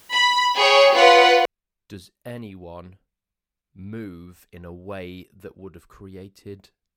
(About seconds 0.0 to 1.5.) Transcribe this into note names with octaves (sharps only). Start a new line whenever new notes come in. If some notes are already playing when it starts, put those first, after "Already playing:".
B5
G#4 C#5 G5
F4 B4 F#5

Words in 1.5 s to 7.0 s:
does anyone move in a way that would have created